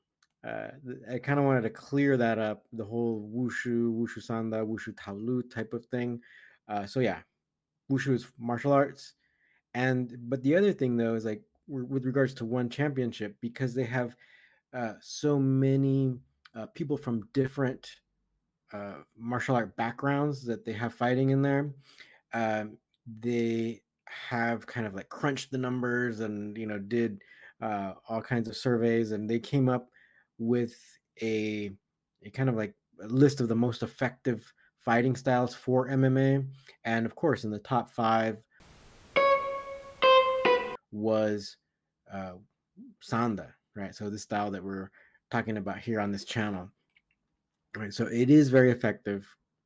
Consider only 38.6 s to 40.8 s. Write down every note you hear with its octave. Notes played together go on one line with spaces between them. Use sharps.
C#5
C5
B4